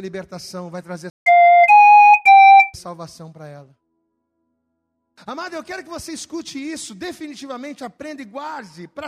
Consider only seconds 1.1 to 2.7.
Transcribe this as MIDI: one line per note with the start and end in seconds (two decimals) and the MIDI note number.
1.27 1.63 77
1.69 2.13 80
2.26 2.59 79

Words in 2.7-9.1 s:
salvação para ela. Amado, eu quero que você escute isso, definitivamente aprenda e guarde para